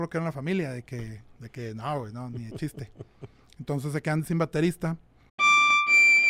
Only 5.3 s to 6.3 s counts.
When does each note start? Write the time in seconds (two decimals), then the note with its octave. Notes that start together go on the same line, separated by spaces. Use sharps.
5.41 D6
5.88 D7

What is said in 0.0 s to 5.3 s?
rockero en la familia, de que, de que no, güey, no, ni de chiste. Entonces se quedan sin baterista.